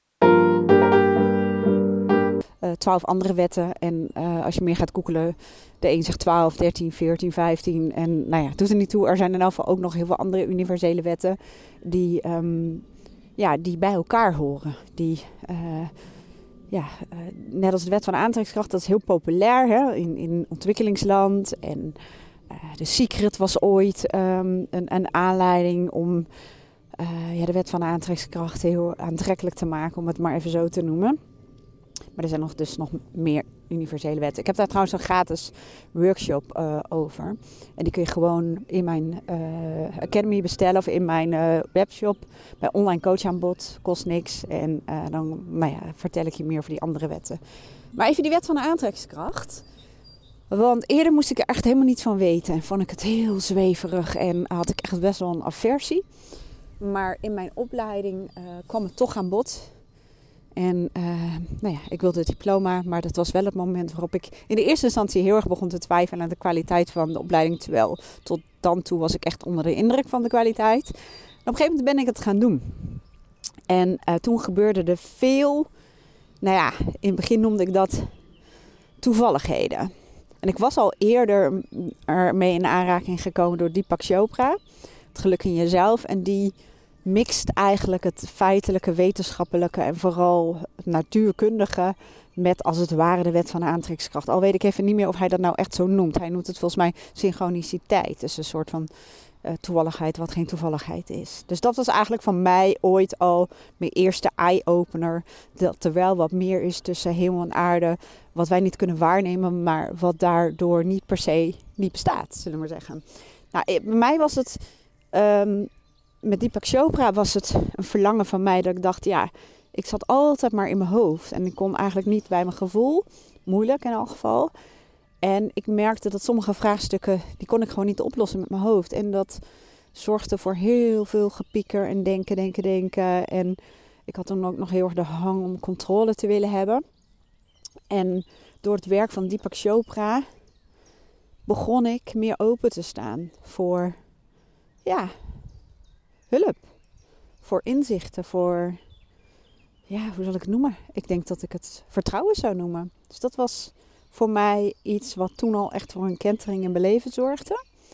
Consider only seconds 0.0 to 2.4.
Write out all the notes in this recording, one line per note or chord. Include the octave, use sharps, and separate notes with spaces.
G2 F3 A#3 F4 A#4
G2 G3 A#3 G4
A#4
G4
G2 G3 A#3
G2 G3 A#3
G2 G3 A#3 G4